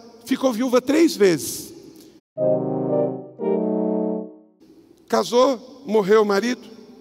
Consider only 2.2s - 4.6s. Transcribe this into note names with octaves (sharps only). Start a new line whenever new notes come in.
C3 D#3 F#3 C5 D#5
A#4 D5
F#3 A3 D#4 G4 A#4